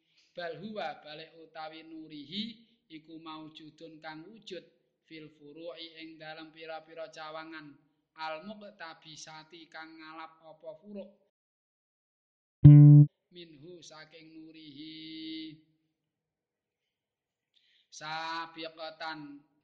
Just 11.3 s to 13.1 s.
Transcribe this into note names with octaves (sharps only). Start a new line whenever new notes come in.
D3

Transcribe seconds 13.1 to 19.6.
minhu saking nurihi sabiqatan